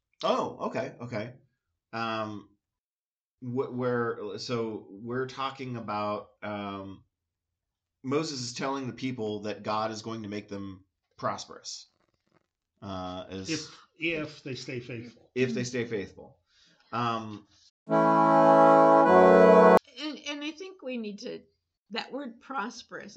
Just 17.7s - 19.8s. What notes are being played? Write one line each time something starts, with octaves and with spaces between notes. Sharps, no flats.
E3 A3 C#4 E4
F#2 F#3 A3 E4 B4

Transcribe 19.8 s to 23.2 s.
And and I think we need to that word prosperous.